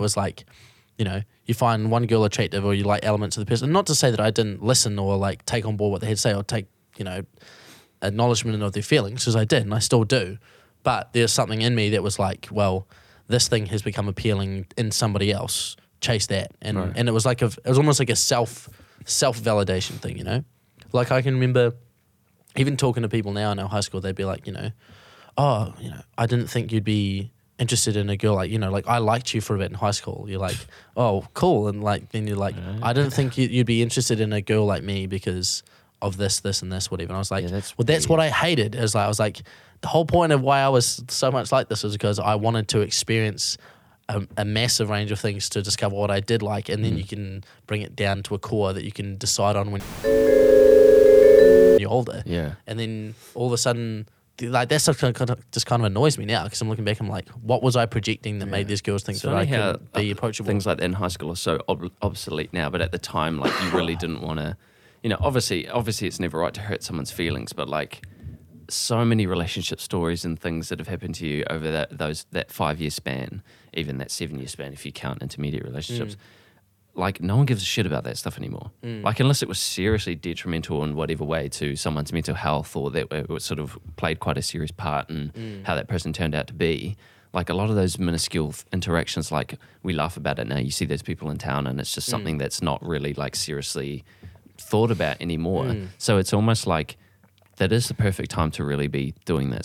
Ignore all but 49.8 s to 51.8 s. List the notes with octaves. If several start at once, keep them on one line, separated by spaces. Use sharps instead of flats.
C4 D#4 F#4 A4 C#5
G#4 C5
G#4 C5
A4
G#4
G#4
G#4 C5
A4 C#5
F#3 C4 F#4 A4 C#5